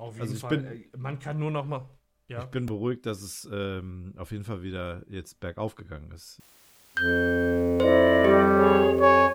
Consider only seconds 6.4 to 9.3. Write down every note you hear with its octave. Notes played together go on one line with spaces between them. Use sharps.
F2 G6
E4 C5 D5 D#5
G3 G4
G#4 C#5
C#5 G#5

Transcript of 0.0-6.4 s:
auf jeden also ich Fall. bin, äh, man kann nur noch mal. Ja. ich bin beruhigt, dass es ähm, auf jeden Fall wieder jetzt bergauf gegangen ist.